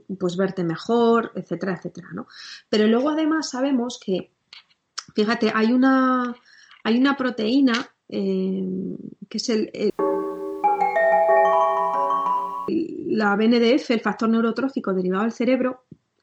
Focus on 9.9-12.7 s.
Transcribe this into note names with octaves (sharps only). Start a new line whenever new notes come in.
D#4 G4 C#5
G4 B4 G#5
G5
E5
G#5
G4 C#5 E5
G#5
C#6
B5
C#6
B5
C#4 G4 C#5 B5
C#6
B5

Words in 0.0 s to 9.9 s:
pues verte mejor, etcétera, etcétera, ¿no? Pero luego además sabemos que, fíjate, hay una, hay una proteína eh, que es